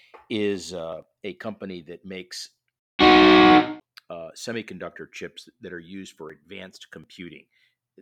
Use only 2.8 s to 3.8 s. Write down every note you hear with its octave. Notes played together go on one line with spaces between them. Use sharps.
D#4 F#4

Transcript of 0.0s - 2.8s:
is uh, a company that makes